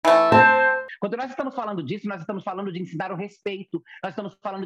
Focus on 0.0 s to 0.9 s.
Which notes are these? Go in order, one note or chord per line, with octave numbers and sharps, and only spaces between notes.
E3 A3
C4 C5 A5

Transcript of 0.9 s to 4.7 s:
Quando nós estamos falando disso, nós estamos falando de ensinar o respeito, nós estamos falando